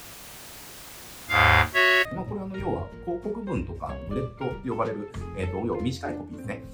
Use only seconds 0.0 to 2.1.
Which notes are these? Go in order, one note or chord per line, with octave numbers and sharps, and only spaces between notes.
D#2 G#2 F5
F#4 C#5 E5